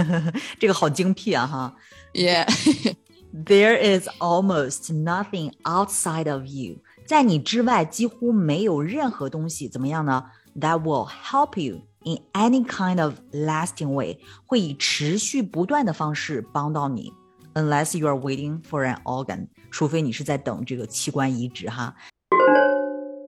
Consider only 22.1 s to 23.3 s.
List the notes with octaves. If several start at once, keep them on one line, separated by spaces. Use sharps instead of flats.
F#4
C5
D4
C#5